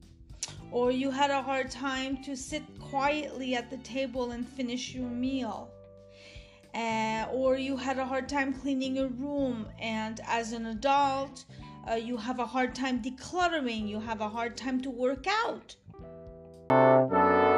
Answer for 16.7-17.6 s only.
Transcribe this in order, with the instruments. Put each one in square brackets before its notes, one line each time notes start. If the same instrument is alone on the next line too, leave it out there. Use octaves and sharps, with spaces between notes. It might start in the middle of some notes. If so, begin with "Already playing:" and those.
Already playing: [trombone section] C3 [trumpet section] D4 F#4 A4
[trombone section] F#2 [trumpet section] B3 D4 A4